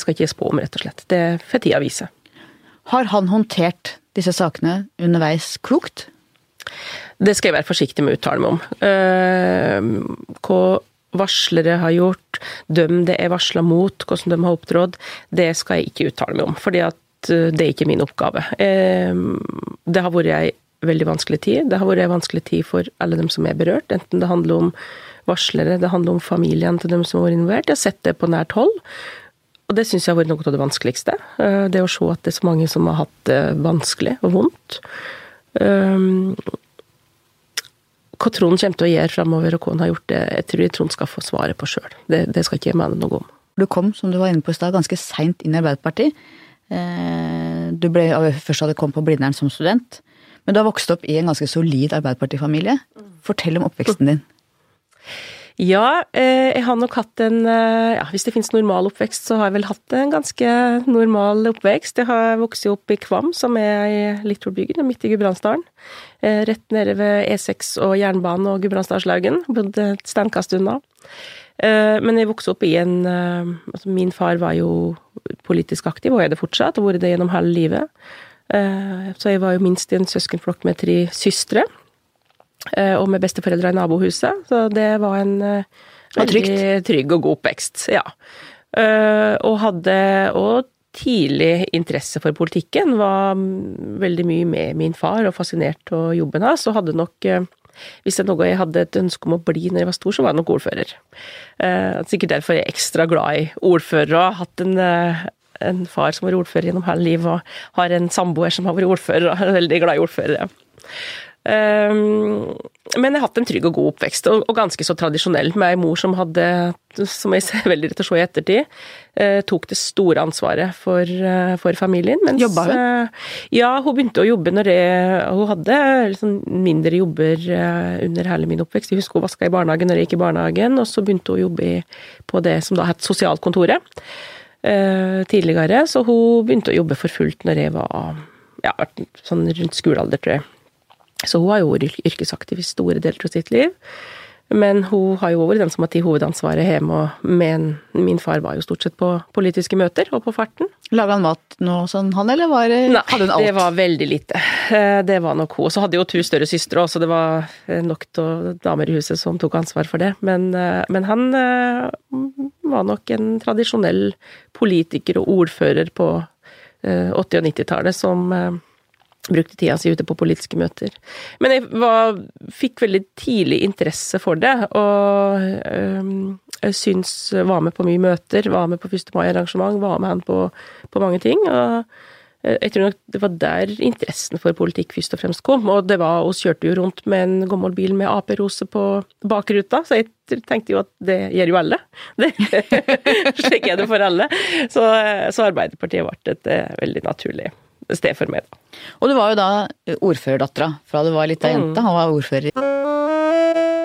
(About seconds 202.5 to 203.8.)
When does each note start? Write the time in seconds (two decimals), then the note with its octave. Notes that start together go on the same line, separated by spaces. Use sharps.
202.56 C4
202.61 C#4
202.85 D4
203.08 D#4
203.31 E4
203.55 E4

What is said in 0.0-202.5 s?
skal ikke jeg spå om, rett og slett. Det får tida vise. Har han håndtert disse sakene underveis klokt? Det skal jeg være forsiktig med å uttale meg om. Hva varslere har gjort, dem det er varsla mot, hvordan de har opptrådt, det skal jeg ikke uttale meg om. fordi at Eh, det er ikke min oppgave. Det har vært ei veldig vanskelig tid. Det har vært ei vanskelig tid for alle dem som er berørt, enten det handler om varslere, det handler om familien til dem som har vært involvert. Jeg har sett det på nært hold. Og det syns jeg har vært noe av det vanskeligste. Eh, det å se at det er så mange som har hatt det vanskelig og vondt. Hva Trond kommer til å gjøre framover, og hva han har gjort, det jeg tror jeg Trond skal få svaret på sjøl. Det, det, skal ikke jeg mene noe om. Du kom, som du var inne på i stad, ganske seint inn i Arbeiderpartiet. Eh, du ble, først hadde kommet på Blindern som student, men du har vokst opp i en ganske solid Arbeiderpartifamilie. Fortell om oppveksten din. Ja, eh, jeg har nok hatt en eh, ja, Hvis det finnes normal oppvekst, så har jeg vel hatt en ganske normal oppvekst. Jeg har vokst opp i Kvam, som er i Littlebygden, midt i Gudbrandsdalen. Rett nede ved E6 og jernbanen og Gudbrandsdalslaugen. Bodde et steinkast unna. Men jeg vokste opp i en altså Min far var jo politisk aktiv, og er det fortsatt, og vært det gjennom halve livet. Eh, så jeg var jo minst i en søskenflokk med tre søstre, eh, og med besteforeldre i nabohuset, så det var en eh, veldig trygg og god oppvekst. Ja. Og hadde òg tidlig interesse for politikken, var veldig mye med min far og fascinert av jobben hans, og hadde nok hvis det er noe jeg hadde et ønske om å bli når jeg var stor, så var jeg nok ordfører. Eh, sikkert derfor er jeg ekstra glad i ordførere og har hatt en, eh, en far som har vært ordfører gjennom hele livet, og har en samboer som har vært ordfører, og er veldig glad i ordførere. Um, men jeg har hatt en trygg og god oppvekst, og, og ganske så tradisjonell, med ei mor som hadde, som jeg ser veldig rett å se i ettertid, uh, tok det store ansvaret for, uh, for familien. Mens, Jobba hun? Uh, ja, hun begynte å jobbe når jeg Hun hadde liksom mindre jobber under hele min oppvekst. Jeg husker hun vaska i barnehagen når jeg gikk i barnehagen, og så begynte hun å jobbe i, på det som da het sosialkontoret tidligere, så hun begynte å jobbe for fullt når jeg var ja, sånn rundt skolealder, tror jeg. Så hun har jo vært yrkesaktiv i store deler av sitt liv. Men hun har jo vært den som har tatt hovedansvaret hjemme, og men min far var jo stort sett på politiske møter og på farten. Laga han mat nå sånn han, eller var det, Nei, hadde hun alt? det var veldig lite. Eh, det var nok hun. Så hadde jo to større søstre òg, så det var eh, nok av damer i huset som tok ansvar for det. Men, eh, men han var nok en tradisjonell politiker og ordfører på 80- og 90-tallet som brukte tida si ute på politiske møter. Men jeg var, fikk veldig tidlig interesse for det, og øh, jeg syns var med på mye møter, var med på 1. mai-arrangement, var med han på, på, mange ting. og øh, jeg tror nok det var der interessen for politikk først og fremst kom. Og det var, oss kjørte jo rundt med en gammel bil med Ap-rose på bakruta, så jeg tenkte jo at det gjør jo alle. Det, slik er det for alle. Så, så Arbeiderpartiet ble et øh, veldig naturlig sted for meg. Og du var jo da ordførerdattera fra du var lita mm. jente. Han var ordfører